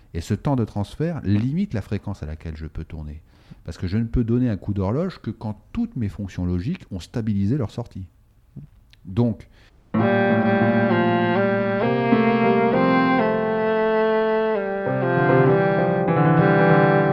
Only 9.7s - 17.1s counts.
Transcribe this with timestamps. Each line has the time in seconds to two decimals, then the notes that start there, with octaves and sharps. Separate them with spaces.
9.94 A2
9.99 A#2 G3
10.30 A2
10.45 G3
10.61 A#2
10.91 F3
11.36 G3
11.81 C3 A#3
12.12 A3
12.43 G3
12.73 F3 C4
13.19 A3
14.56 G3
14.86 C3
15.02 F3
15.17 D3
15.29 C3
15.38 D3
15.47 E3 G3
15.78 F3
16.08 E3
16.16 D3
16.25 E3
16.38 D3 G3
16.59 E3
16.69 D3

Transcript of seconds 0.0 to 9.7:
Et ce temps de transfert limite la fréquence à laquelle je peux tourner. Parce que je ne peux donner un coup d'horloge que quand toutes mes fonctions logiques ont stabilisé leur sortie. Donc,